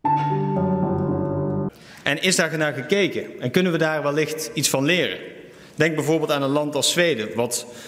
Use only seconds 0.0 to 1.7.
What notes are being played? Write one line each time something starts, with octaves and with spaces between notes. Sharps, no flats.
D3 A5
G3
F#2
G1
D3
G3